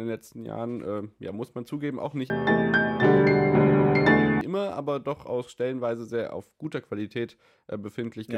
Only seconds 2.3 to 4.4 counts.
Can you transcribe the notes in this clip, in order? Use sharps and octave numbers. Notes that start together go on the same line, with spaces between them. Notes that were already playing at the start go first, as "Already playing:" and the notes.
Already playing: E2 C3 A3 G6 A6
E2 C3 A3 A6
G6
E1 D2 D3 G3 A6
C7
E1 D2 D3 G3
C7
E2 D3 A3 A6